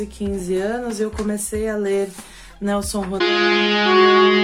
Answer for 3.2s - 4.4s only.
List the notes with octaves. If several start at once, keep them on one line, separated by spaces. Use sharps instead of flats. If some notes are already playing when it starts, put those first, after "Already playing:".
Already playing: G#3 F4
F#4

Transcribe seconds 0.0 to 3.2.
15 anos, eu comecei a ler Nelson